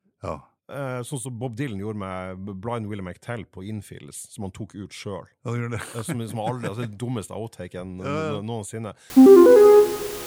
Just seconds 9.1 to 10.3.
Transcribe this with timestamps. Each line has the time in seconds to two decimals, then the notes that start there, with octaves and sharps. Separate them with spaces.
9.16 C4
9.26 G4
9.36 F4
9.46 B4
9.56 G#4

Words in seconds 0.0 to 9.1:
Ja. Eh, sånn som Bob Dylan gjorde med Blind Willie McTell på Infields, som han tok ut sjøl. Ja, det. Som, som aldri, altså det dummeste outtaken Ja, ja. noensinne.